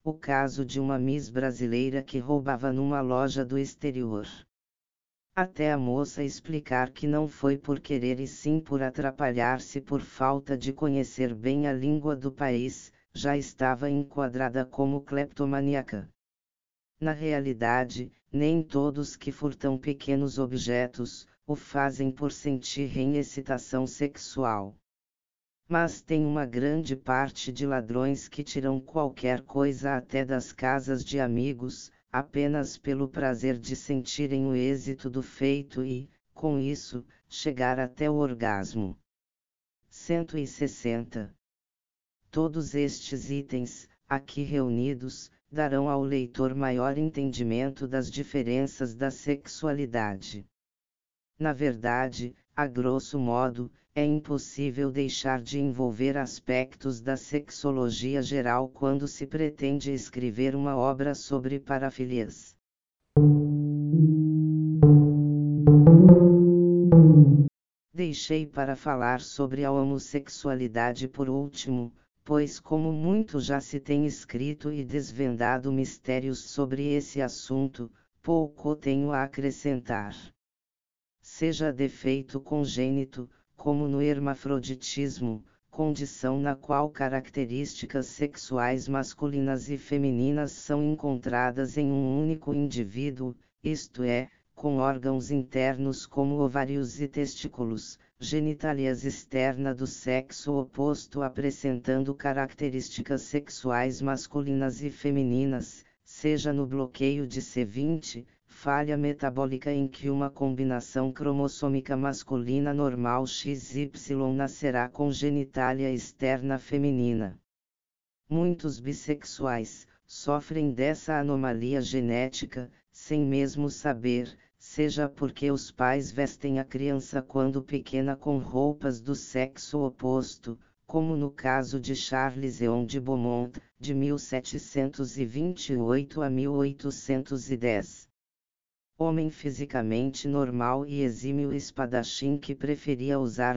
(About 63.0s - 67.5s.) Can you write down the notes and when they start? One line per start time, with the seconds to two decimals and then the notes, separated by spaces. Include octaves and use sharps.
63.17 D3
63.93 E3
64.00 D#3
64.83 D3
65.67 D3
65.87 E3
66.00 F#3
66.09 F3
66.92 E3
67.02 D#3
67.13 D3
67.23 C#3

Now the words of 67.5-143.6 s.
Deixei para falar sobre a homossexualidade por último, pois, como muito já se tem escrito e desvendado mistérios sobre esse assunto, pouco tenho a acrescentar. Seja defeito congênito, como no hermafroditismo, condição na qual características sexuais masculinas e femininas são encontradas em um único indivíduo, isto é, com órgãos internos como ovários e testículos, genitálias externa do sexo oposto apresentando características sexuais masculinas e femininas, seja no bloqueio de C20, falha metabólica em que uma combinação cromossômica masculina normal XY nascerá com genitália externa feminina. Muitos bissexuais sofrem dessa anomalia genética, sem mesmo saber, seja porque os pais vestem a criança quando pequena com roupas do sexo oposto, como no caso de Charles Eon de Beaumont, de 1728 a 1810. Homem fisicamente normal e exímio espadachim que preferia usar